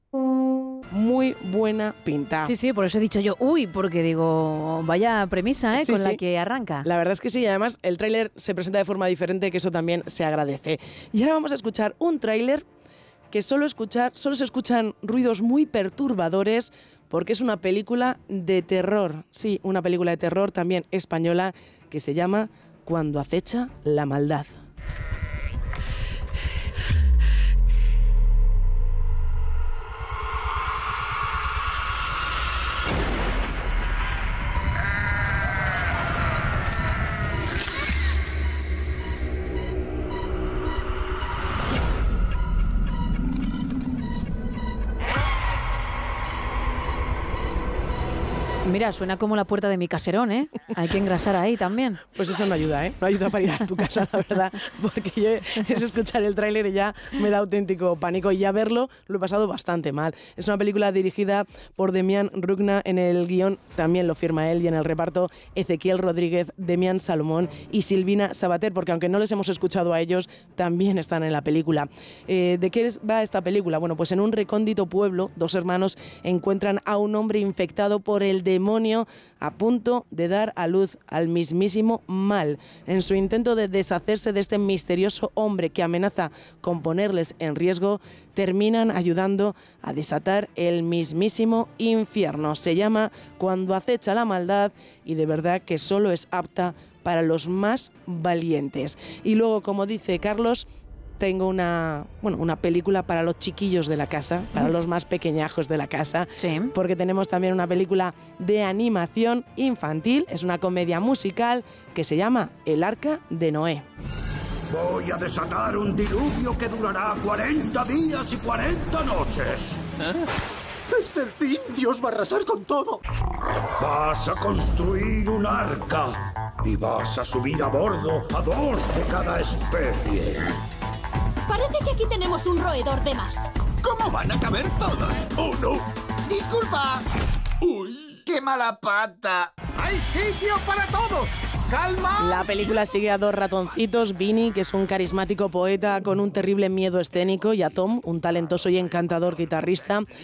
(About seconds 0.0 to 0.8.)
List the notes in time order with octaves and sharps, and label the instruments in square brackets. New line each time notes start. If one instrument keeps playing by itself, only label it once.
[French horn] C4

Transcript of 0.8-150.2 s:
muy buena pinta. Sí, sí, por eso he dicho yo, uy, porque digo, vaya premisa, ¿eh? Sí, con la que arranca. La verdad es que sí, y además el tráiler se presenta de forma diferente, que eso también se agradece. Y ahora vamos a escuchar un tráiler que solo, escuchar, solo se escuchan ruidos muy perturbadores porque es una película de terror. Sí, una película de terror también española que se llama Cuando acecha la maldad. Mira, suena como la puerta de mi caserón, ¿eh? Hay que engrasar ahí también. Pues eso no ayuda, ¿eh? No ayuda para ir a tu casa, la verdad. Porque yo es escuchar el tráiler y ya me da auténtico pánico. Y ya verlo lo he pasado bastante mal. Es una película dirigida por Demian Rugna. En el guion también lo firma él. Y en el reparto Ezequiel Rodríguez, Demian Salomón y Silvina Sabater. Porque aunque no les hemos escuchado a ellos, también están en la película. Eh, ¿De qué va esta película? Bueno, pues en un recóndito pueblo, dos hermanos encuentran a un hombre infectado por el a punto de dar a luz al mismísimo mal. En su intento de deshacerse de este misterioso hombre que amenaza con ponerles en riesgo, terminan ayudando a desatar el mismísimo infierno. Se llama Cuando acecha la maldad y de verdad que solo es apta para los más valientes. Y luego, como dice Carlos, tengo una, bueno, una película para los chiquillos de la casa, para los más pequeñajos de la casa, porque tenemos también una película de animación infantil, es una comedia musical que se llama El Arca de Noé. Voy a desatar un diluvio que durará 40 días y 40 noches. Es el fin. Dios va a arrasar con todo. Vas a construir un arca y vas a subir a bordo a dos de cada especie. Parece que aquí tenemos un roedor de más. ¿Cómo van a caber todos? ¡Oh, no! ¡Disculpa! ¡Uy! ¡Qué mala pata! ¡Hay sitio para todos! La película sigue a dos ratoncitos, Vinny, que es un carismático poeta con un terrible miedo escénico, y a Tom, un talentoso y encantador guitarrista.